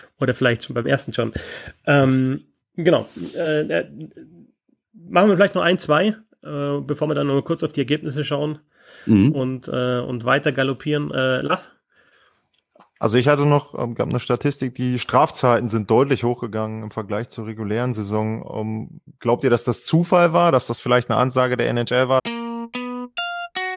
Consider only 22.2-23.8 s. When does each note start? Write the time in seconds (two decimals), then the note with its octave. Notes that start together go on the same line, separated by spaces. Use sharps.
22.27 A#3
22.75 B3
23.18 F5
23.56 F#4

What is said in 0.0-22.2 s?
Oder vielleicht schon beim ersten schon. Ähm, genau. Äh, äh, machen wir vielleicht noch ein, zwei, äh, bevor wir dann noch kurz auf die Ergebnisse schauen mhm. und, äh, und weiter galoppieren. Äh, Lass? Also ich hatte noch, ähm, gab eine Statistik, die Strafzeiten sind deutlich hochgegangen im Vergleich zur regulären Saison. Ähm, glaubt ihr, dass das Zufall war, dass das vielleicht eine Ansage der NHL war,